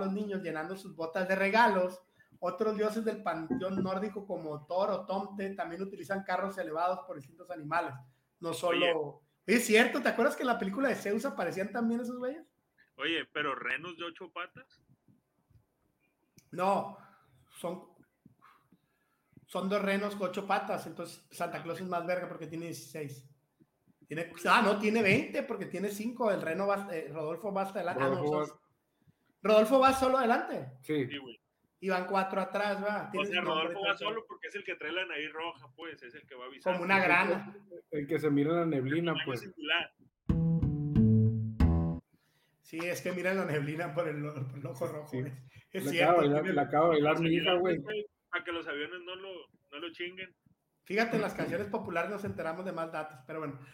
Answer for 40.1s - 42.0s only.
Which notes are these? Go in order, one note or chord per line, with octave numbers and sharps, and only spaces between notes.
E3
D3
A2
E2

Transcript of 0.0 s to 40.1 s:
los niños llenando sus botas de regalos. Otros dioses del panteón nórdico como Thor o Tomte también utilizan carros elevados por distintos animales, no solo... Es cierto, ¿te acuerdas que en la película de Zeus aparecían también esos güeyes? Oye, pero renos de ocho patas. No, son, son dos renos con ocho patas, entonces Santa Claus es más verga porque tiene 16. Tiene, ah, no, tiene 20 porque tiene 5. El reno va, eh, Rodolfo va hasta adelante. Rodolfo, va... Rodolfo va solo adelante. Sí. güey. Y van cuatro atrás, va. O sea, Rodolfo va solo porque es el que trae la nariz roja, pues, es el que va a avisar. Como una grana. El que se mira en la neblina, pues.